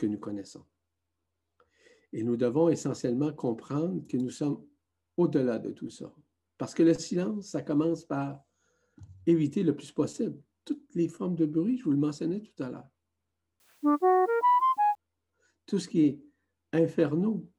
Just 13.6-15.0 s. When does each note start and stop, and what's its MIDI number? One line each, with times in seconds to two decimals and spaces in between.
13.83 13.95 62
14.02 14.25 66
14.27 14.39 70
14.42 14.58 83
14.61 14.72 84
14.78 14.90 80